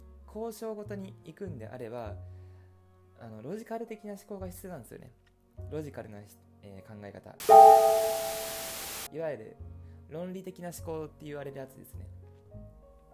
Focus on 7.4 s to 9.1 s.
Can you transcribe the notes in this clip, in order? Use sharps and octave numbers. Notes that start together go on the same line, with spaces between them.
A4 E5 G5 G#5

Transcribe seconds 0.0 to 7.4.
交渉ごとに行くんであればあのロジカル的な思考が必要なんですよね。ロジカルな、えー、考え方。